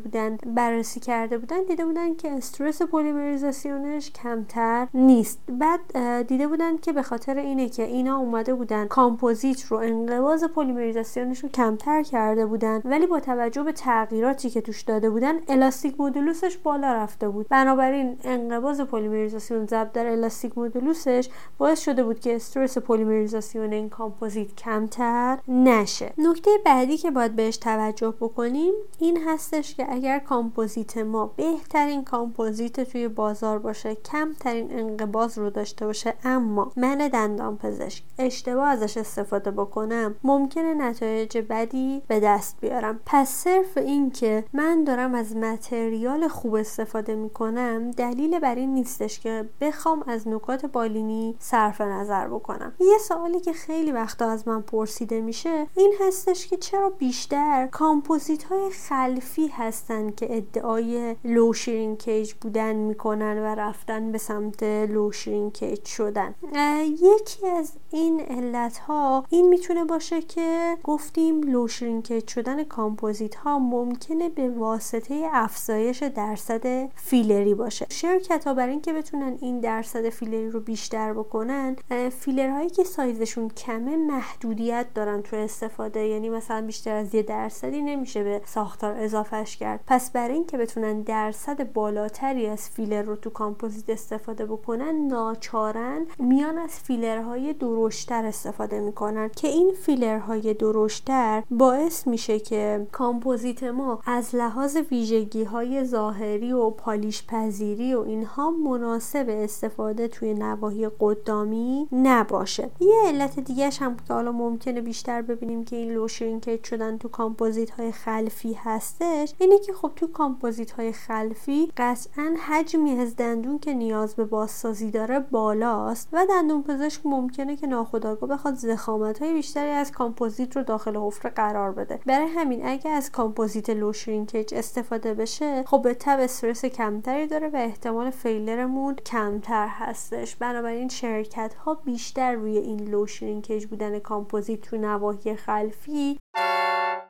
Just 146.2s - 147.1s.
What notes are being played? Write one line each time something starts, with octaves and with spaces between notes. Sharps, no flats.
G3 F#4 C#5 F5 A5